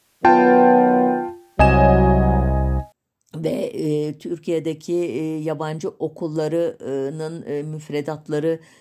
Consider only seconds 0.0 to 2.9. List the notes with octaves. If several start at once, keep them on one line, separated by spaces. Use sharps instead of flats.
D#3 F#3 B3 F4 G5 A5
C2 F#3 D#5 G#5 E7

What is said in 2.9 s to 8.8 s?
ve e, Türkiye'deki e, yabancı okullarının e, müfredatları